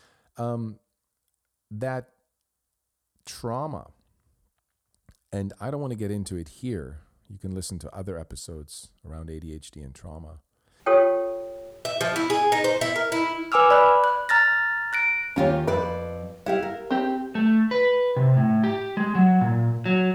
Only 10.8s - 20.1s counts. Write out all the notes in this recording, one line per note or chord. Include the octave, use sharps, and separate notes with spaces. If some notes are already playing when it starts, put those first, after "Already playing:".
F4 G4 A4 C#5 G5
E5
F3
E4
G#4
D#4
C5
E4
A#4
E4
B4 G#5 D6 E6 F6
D5 B5 F#6
F#6
A#5 F6 A6 A#6
F#6 A#6 D7
D#2 C#4 F4 G4 C#5
F2 B4 D5
E4 G4 F5 F#5
A#4
C4 G4
A3
B4
C3
A2
G4
G#3
F#3
A#2
F#3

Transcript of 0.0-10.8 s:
um, that trauma, and I don't want to get into it here. You can listen to other episodes around ADHD and trauma.